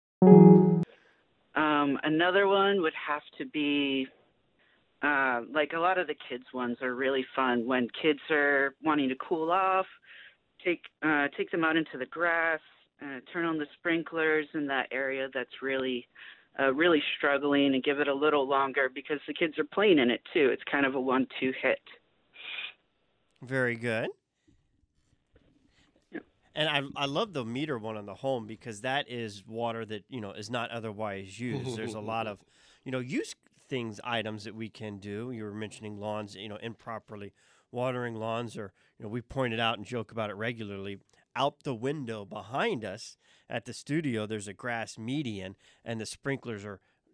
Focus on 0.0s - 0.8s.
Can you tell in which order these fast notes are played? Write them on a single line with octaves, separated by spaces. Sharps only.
F#3 G#4 E3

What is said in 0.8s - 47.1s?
Um, another one would have to be uh, like a lot of the kids ones are really fun when kids are wanting to cool off. Take uh, take them out into the grass, uh, turn on the sprinklers in that area that's really uh, really struggling, and give it a little longer because the kids are playing in it too. It's kind of a one-two hit. Very good. And I, I love the meter one on the home because that is water that you know is not otherwise used. There's a lot of you know use things items that we can do. You were mentioning lawns, you know, improperly watering lawns, or you know, we pointed out and joke about it regularly. Out the window behind us at the studio, there's a grass median, and the sprinklers are.